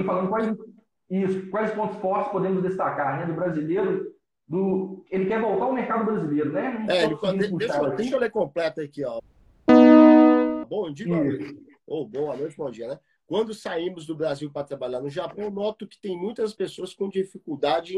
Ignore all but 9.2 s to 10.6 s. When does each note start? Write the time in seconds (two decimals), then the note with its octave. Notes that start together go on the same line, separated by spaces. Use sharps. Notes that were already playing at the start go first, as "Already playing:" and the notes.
9.69 B3 D#4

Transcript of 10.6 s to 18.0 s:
Bom dia, boa noite. Ou boa noite, bom dia, né? Quando saímos do Brasil para trabalhar no Japão, noto que tem muitas pessoas com dificuldade